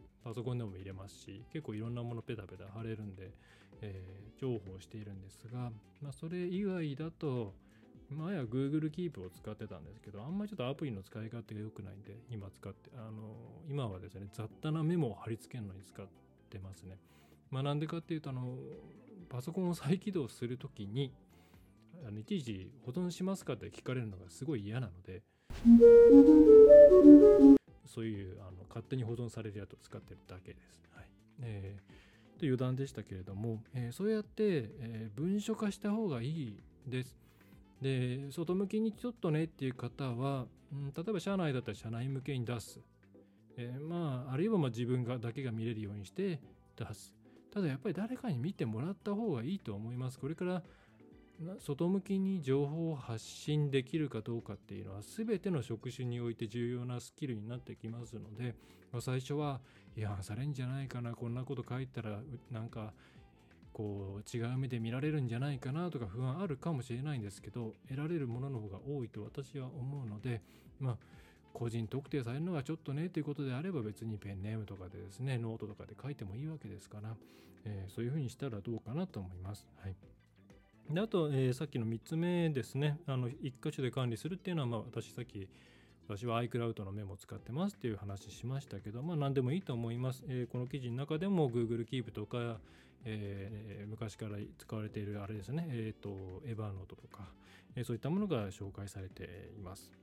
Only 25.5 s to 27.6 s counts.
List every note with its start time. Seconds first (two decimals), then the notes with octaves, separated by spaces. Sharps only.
25.65 A#3
25.80 A#4
26.11 C#4
26.26 D#4
26.46 A4
26.68 D5
26.90 F#4
27.03 D4
27.21 G#4
27.40 C#4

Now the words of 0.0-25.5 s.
パソコンでも見れますし、結構いろんなものペタペタ貼れるんで、えー、重宝しているんですが、まあ、それ以外だと、前は Google Keep を使ってたんですけど、あんまりちょっとアプリの使い勝手が良くないんで、今使って、あの、今はですね、雑多なメモを貼り付けるのに使っ てますね。まあ、なんでかっていうとあのパソコンを再起動するときにあのいちいち保存しますかって聞かれるのがすごい嫌なので